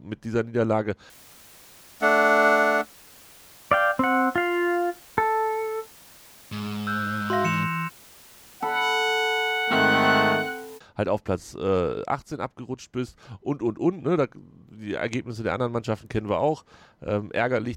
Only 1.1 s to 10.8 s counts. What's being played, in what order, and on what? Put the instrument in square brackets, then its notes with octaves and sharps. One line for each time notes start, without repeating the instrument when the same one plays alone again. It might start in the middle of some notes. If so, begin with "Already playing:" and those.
[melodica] A3 D4 F#5
[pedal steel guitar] D5 F5 G5
C4 F#5
F4 F5
A4
[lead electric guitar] G#2
[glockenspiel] E6 F#6 G6
[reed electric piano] F#4 E5 F5 [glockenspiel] C6 A#6
[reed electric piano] E3 [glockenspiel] C#7 E7 F7
[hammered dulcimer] A4 B5 [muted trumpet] F#5
[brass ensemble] G#2 D#3 A3 [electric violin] C4 F#6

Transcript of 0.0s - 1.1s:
mit dieser Niederlage